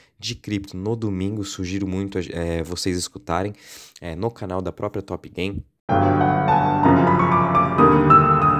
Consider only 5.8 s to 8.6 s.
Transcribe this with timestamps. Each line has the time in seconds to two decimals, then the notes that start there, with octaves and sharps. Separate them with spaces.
5.89 G1 G2 D3 F#3 G5
6.21 F#5
6.48 A5
6.52 G#5
6.83 F#1 F#2 C#3 F3 A#5
7.07 B5
7.19 C#6
7.32 D6
7.55 D6
7.78 D#2 D3 G3 A#3 D#6
8.10 E6
8.42 D#6